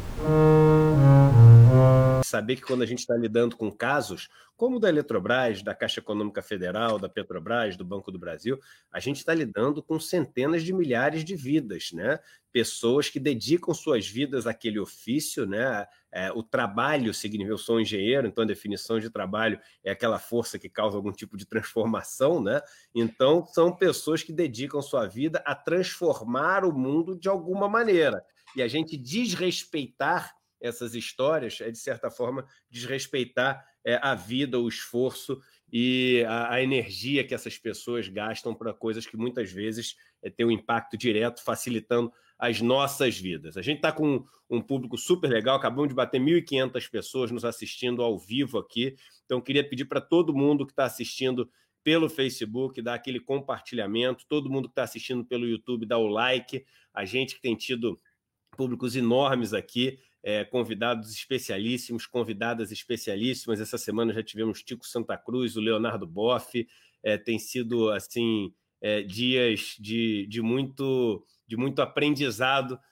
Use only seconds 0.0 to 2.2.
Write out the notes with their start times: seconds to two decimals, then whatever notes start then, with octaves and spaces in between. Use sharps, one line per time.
0.21 D#3
0.96 C#3
1.32 A#2
1.69 C3